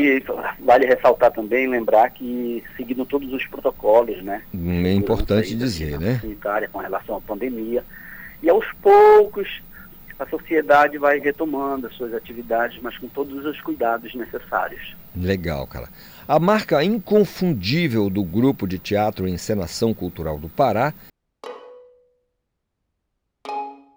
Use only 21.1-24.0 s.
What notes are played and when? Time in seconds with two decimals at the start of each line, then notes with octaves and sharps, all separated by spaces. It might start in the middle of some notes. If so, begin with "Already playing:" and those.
21.44 B4 C#5
23.45 C#3 G#5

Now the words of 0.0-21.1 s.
E vale ressaltar também, lembrar que seguindo todos os protocolos, né? É importante dizer, né? Sanitária com relação à pandemia. E aos poucos a sociedade vai retomando as suas atividades, mas com todos os cuidados necessários. Legal, cara. A marca inconfundível do grupo de teatro e encenação cultural do Pará